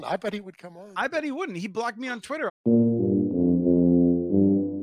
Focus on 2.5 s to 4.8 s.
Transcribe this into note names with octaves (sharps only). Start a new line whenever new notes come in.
A#2
G2
F2
F2
G2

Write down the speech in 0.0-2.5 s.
I bet he would come on. I bet he wouldn't. He blocked me on Twitter.